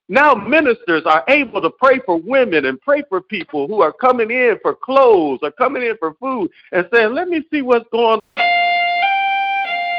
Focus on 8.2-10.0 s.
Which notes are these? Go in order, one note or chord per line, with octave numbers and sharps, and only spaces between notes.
F5
G5
F5